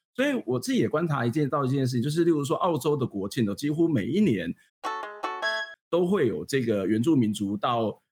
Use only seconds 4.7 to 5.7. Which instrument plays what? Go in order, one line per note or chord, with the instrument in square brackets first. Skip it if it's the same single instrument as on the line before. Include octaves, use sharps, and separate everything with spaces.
[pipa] C#4 F#4 A4
G#3
C#4 F#4 A4
[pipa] A3 [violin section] G#6